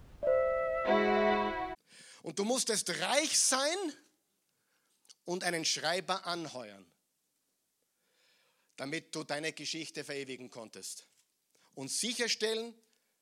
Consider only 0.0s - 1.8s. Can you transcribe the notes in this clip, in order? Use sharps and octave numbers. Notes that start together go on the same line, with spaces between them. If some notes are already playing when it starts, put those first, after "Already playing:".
C5 D5 E5
G#3 E4 F#4